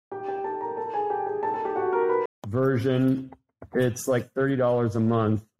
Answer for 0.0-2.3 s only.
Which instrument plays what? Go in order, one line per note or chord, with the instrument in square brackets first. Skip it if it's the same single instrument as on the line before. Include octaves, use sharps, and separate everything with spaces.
[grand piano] G4 G5
G4 G5
A4 A5
A#4 A#5
A4 A5
G#4 G#5
G4 G5
G#4 G#5
A4 A5
A4 A5
G4 G5
F#4 F#5
A#4 A#5
B4 B5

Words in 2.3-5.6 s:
version, it's like thirty dollars a month.